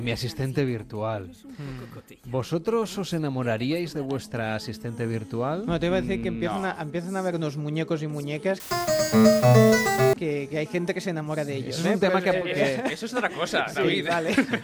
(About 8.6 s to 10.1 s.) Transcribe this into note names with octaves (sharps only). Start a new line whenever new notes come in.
F4
D#4
D#4
A2
D#4
B2
A3
B4
G4
C3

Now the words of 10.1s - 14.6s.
que, que hay gente que se enamora de ellos. Eso es ¿eh? un tema Pero- que- eh, que- Eso es otra cosa, Sí, David. vale.